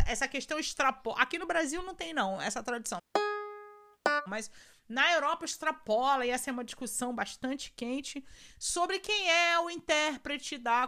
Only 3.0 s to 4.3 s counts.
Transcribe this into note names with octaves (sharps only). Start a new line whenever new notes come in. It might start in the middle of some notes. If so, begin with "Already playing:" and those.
G#4
D4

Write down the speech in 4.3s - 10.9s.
mas na Europa extrapola, e essa é uma discussão bastante quente sobre quem é o intérprete da